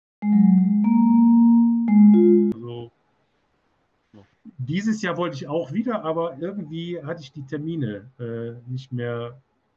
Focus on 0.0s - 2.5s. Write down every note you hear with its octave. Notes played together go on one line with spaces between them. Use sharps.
G#3
F#3
G#3
A#3
G#3
F4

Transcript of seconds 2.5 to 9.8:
Also Ja. dieses Jahr wollte ich auch wieder, aber irgendwie hatte ich die Termine äh, nicht mehr